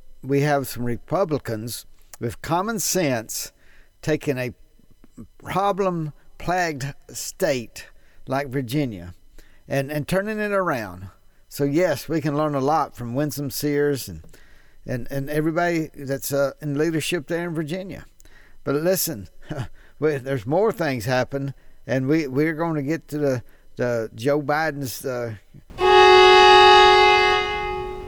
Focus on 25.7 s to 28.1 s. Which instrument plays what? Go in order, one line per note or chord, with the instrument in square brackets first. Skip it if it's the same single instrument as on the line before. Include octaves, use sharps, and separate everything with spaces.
[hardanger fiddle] F#4 G#4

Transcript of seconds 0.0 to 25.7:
we have some Republicans with common sense taking a problem plagued state like Virginia and, and turning it around. So, yes, we can learn a lot from Winsome Sears and, and, and everybody that's uh, in leadership there in Virginia. But listen, there's more things happen, and we, we're going to get to the, the Joe Biden's uh,